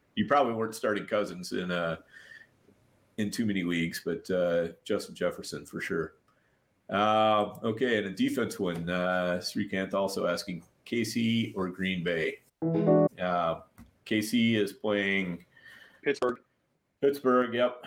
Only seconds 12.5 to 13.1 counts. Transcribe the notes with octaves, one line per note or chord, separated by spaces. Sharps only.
E3
E3 G#3
D4 F#4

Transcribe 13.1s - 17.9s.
Uh, KC is playing Pittsburgh. Pittsburgh, yep.